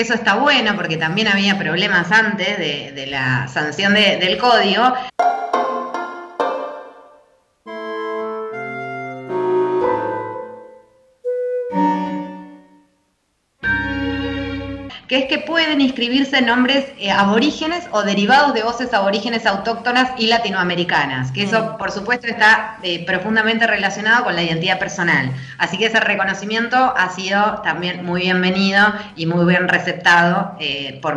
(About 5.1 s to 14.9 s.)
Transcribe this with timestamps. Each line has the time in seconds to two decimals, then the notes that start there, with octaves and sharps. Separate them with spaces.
5.19 F5 G5
5.53 F3 B3 C5
5.94 F4
6.40 C5 D5
7.67 A3 E4 C6
8.53 C3 F5
9.28 F#3 A3 D#4 F#4
9.81 A2 B4 C5 A5 B5
11.24 B4
11.72 F#3 D4 A#5
13.64 C2 G2 C#4 A#4 G6 A6